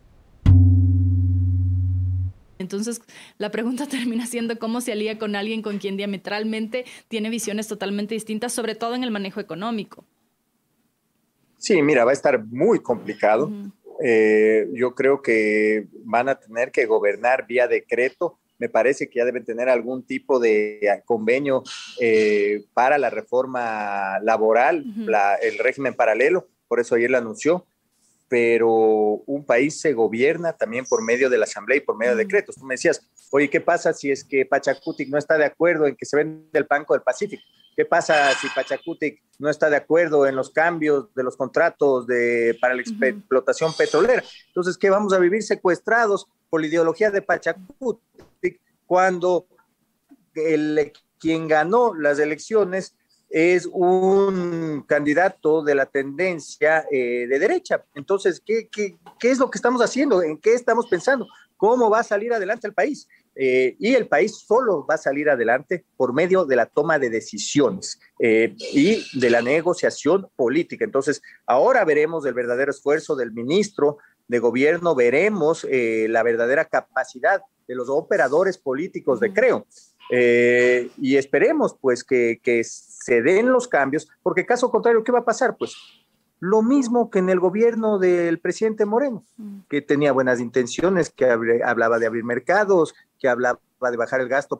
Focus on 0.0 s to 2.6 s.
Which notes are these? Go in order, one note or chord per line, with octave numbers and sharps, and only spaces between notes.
F#2 C4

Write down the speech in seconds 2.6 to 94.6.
Entonces, la pregunta termina siendo cómo se alía con alguien con quien diametralmente tiene visiones totalmente distintas, sobre todo en el manejo económico. Sí, mira, va a estar muy complicado. Eh, yo creo que van a tener que gobernar vía decreto me parece que ya deben tener algún tipo de convenio eh, para la reforma laboral, el régimen paralelo, por eso ayer lo anunció, pero un país se gobierna también por medio de la asamblea y por medio de decretos. Tú me decías, oye, ¿qué pasa si es que Pachacutic no está de acuerdo en que se vende el Banco del Pacífico? ¿Qué pasa si Pachacutic no está de acuerdo en los cambios de los contratos de, para la explotación petrolera? Entonces, ¿qué vamos a vivir secuestrados por la ideología de Pachacutic cuando el, quien ganó las elecciones es un candidato de la tendencia eh, de derecha. Entonces, ¿qué, ¿qué, qué, es lo que estamos haciendo? ¿En qué estamos pensando? ¿Cómo va a salir adelante el país? Eh, y el país solo va a salir adelante por medio de la toma de decisiones eh, y de la negociación política. Entonces, ahora veremos el verdadero esfuerzo del ministro de gobierno, veremos eh, la verdadera capacidad de los operadores políticos de Creo. y esperemos pues que, que se den los cambios, porque caso contrario, ¿qué va a pasar? Pues lo mismo que en el gobierno del presidente Moreno, que tenía buenas intenciones, que hablaba de abrir mercados, que hablaba de bajar el gasto